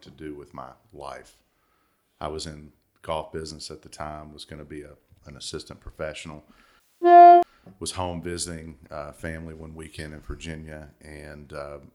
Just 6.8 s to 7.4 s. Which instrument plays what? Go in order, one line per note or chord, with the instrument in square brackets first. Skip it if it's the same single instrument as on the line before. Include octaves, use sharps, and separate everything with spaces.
[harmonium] F4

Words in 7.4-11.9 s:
was home visiting uh, family one weekend in Virginia, and uh,